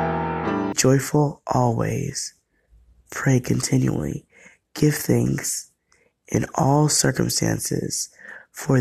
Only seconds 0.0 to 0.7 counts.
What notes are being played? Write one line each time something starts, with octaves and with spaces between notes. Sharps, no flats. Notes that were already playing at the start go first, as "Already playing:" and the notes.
Already playing: E1 E2 E3 A#3 E4 G5
A2 G3 D4